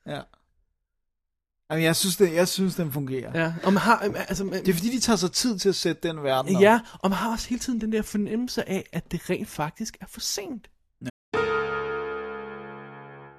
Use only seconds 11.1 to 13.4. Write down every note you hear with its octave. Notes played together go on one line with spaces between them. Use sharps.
C#2 A4 A#4 D#6 F6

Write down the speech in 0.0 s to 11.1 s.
Ja. Jamen, jeg synes, det, jeg synes, den fungerer. Ja, og man har, altså, man, Det er fordi, de tager sig tid til at sætte den verden op. Ja, og man har også hele tiden den der fornemmelse af, at det rent faktisk er for sent. ja.